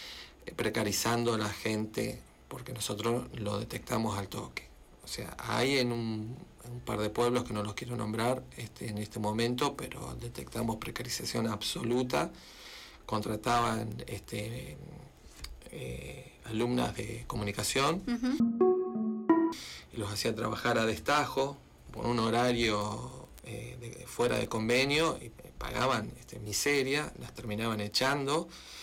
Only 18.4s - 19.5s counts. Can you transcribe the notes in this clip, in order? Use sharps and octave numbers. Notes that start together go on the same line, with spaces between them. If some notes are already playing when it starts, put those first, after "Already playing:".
Already playing: A#3
F#4
A3
E4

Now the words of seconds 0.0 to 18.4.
eh, precarizando a la gente, porque nosotros lo detectamos al toque. O sea, hay en un, par de pueblos que no los quiero nombrar este, en este momento, pero detectamos precarización absoluta. Contrataban este, eh, alumnas de comunicación